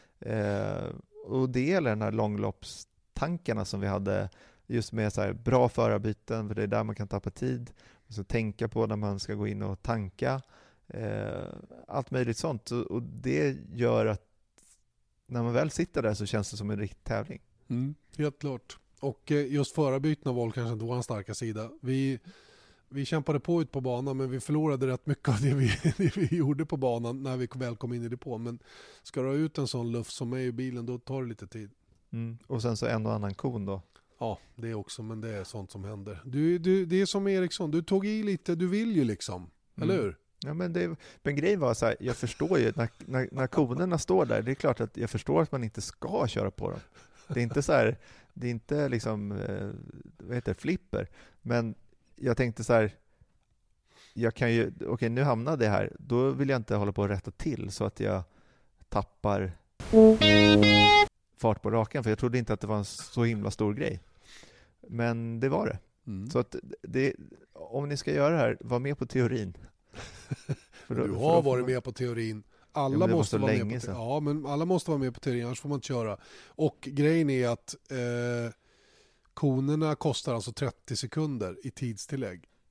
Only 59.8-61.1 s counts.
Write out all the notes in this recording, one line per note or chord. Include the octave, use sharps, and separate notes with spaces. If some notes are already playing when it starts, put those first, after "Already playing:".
A3
G#2 D#4
G#4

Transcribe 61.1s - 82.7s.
fart på rakan, för jag trodde inte att det var en så himla stor grej. Men det var det. Mm. Så att det, om ni ska göra det här, var med på teorin. För du har varit med på teorin. Ja, Alla var måste vara med på sedan. Ja, men alla måste vara med på teorin, annars får man inte köra. Och grejen är att eh, konerna kostar alltså 30 sekunder i tidstillägg.